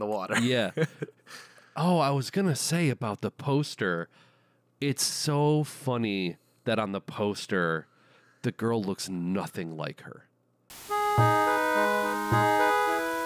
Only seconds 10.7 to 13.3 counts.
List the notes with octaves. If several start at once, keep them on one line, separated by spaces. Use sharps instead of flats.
G#4
A#2 D#4
B4
G#3
D#4
A#2 G#4
B4
E4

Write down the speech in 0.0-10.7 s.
the water. Yeah. oh, I was going to say about the poster. It's so funny that on the poster, the girl looks nothing like her.